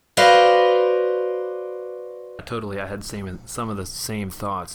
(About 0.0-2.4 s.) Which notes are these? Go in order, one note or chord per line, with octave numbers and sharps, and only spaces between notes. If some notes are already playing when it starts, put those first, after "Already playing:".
F#4 B4 C5 D5 D#5 F5